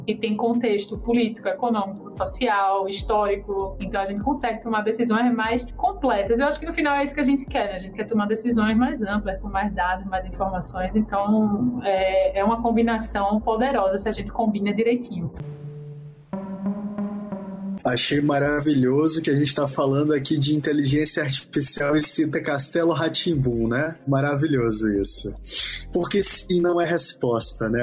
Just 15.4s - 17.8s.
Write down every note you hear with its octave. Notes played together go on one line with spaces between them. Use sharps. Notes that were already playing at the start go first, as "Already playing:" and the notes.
Already playing: D3
G3
G#3
G#3
G3